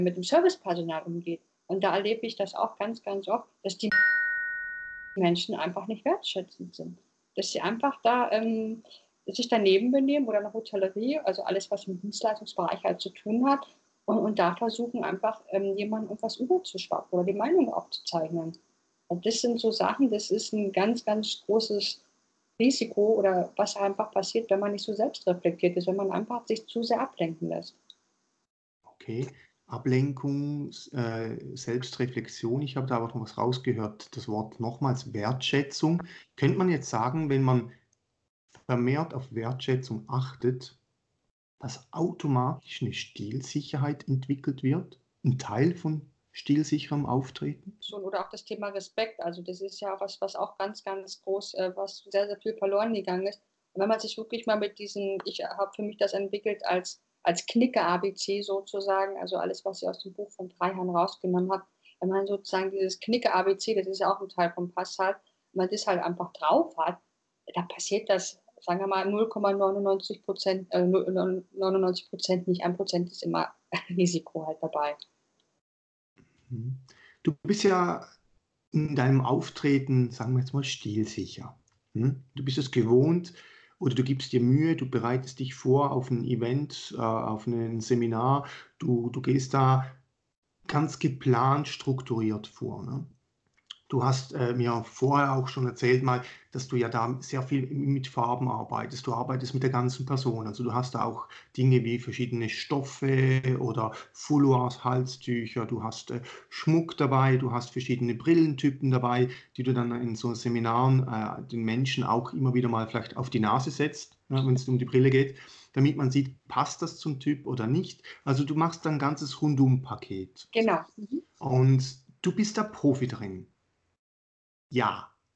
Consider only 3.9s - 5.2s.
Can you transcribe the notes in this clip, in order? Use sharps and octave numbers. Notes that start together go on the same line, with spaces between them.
F#6 A#6